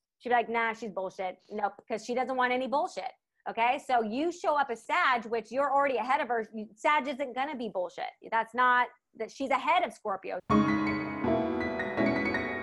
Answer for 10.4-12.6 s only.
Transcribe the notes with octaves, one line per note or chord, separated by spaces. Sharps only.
C#3 G#3 D#4 C#6
B6
C#7
B2 A#3 E4
B6
A#6
B2 G#3 C#4 E4 B6
C#7
B6
C#7
A#6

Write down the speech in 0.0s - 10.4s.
She'd be like, nah, she's bullshit. No, because she doesn't want any bullshit. Okay, so you show up as Sag, which you're already ahead of her. Sag isn't gonna be bullshit. That's not that she's ahead of Scorpio.